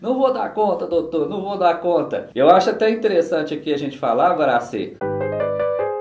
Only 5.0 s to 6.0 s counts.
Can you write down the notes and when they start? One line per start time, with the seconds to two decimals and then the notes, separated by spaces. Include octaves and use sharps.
5.01 G#1 G#2 D#3 G4 B4
5.20 G#4 C5
5.32 D#5
5.40 B4 D5
5.59 B4 D5
5.79 G#4 C5